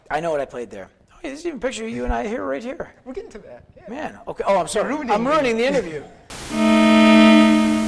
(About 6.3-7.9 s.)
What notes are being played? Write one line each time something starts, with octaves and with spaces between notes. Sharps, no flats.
A3 D#4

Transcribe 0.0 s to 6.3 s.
I know what I played there. Oh, there's even a picture of you and I here, right here. We're getting to that. Yeah. Man, okay. Oh, I'm sorry. ruining I'm the- ruining the interview.